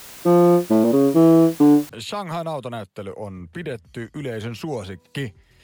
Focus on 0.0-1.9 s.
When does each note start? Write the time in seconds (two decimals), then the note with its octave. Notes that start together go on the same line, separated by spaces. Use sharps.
0.25 F3
0.70 A2
0.84 A#2
0.93 C#3
1.15 E3
1.60 D3